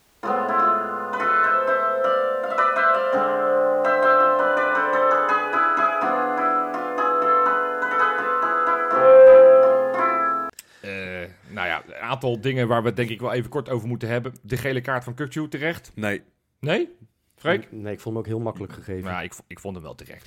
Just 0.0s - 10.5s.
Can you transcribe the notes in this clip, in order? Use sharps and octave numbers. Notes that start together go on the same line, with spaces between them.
A2 G#3 B3 F4
E4
F4
B4
F4 A4
C5 E5
C5 E5
D5 F5
F5
E5
B4 D5
C5 E5
D5 F5
D3 G#3 C4
C5 E5
C5 E5
F4
B4 D5
B4 D5
A4 C5
A4 C5
G#4 B4
G#4 B4
E4 G#4
E4 G#4
E3 B3 D4 F4
E4
F4
E4 G#4
F4 A4
G#4 B4
B4
A4
G#4 B4
F4 A4
E4 G#4
E4
C3 F3 A3 E4 F4
E4 G#4
F4
E4 F4